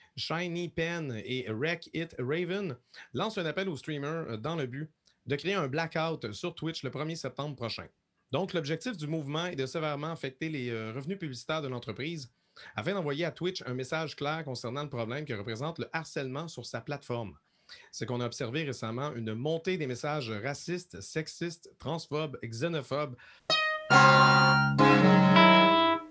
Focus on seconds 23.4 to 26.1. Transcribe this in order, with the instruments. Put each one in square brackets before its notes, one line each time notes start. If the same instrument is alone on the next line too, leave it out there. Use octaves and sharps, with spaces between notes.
[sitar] D#5
[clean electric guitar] C#2 [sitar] B2 B3 C4 [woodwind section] G5 A#5 F6
[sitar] G2 [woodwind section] F3 G#3 C#4
[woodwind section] D#3 F#3
[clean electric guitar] E4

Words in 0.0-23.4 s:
Shiny Pen et Wreck It Raven lancent un appel aux streamers dans le but de créer un blackout sur Twitch le 1er septembre prochain. Donc, l'objectif du mouvement est de sévèrement affecter les euh, revenus publicitaires de l'entreprise afin d'envoyer à Twitch un message clair concernant le problème que représente le harcèlement sur sa plateforme. C'est qu'on a observé récemment une montée des messages racistes, sexistes, transphobes, xénophobes